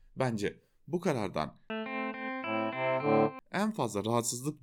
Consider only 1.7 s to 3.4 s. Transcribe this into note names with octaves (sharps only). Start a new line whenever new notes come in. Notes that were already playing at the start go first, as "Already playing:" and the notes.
Already playing: A3
C4
C4
A2 E4
C3 C4
A2 D3 C4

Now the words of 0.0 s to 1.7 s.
Bence bu karardan